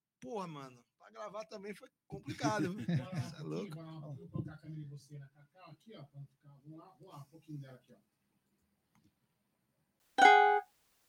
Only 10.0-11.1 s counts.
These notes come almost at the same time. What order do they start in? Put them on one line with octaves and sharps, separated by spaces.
G5 F#5 G#4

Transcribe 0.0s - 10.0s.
porra, mano, pra gravar também foi complicado. Você é louco? Vou colocar a câmera de você na Cacau aqui, ó. Vamos lá, vamos lá, um pouquinho dela aqui, ó.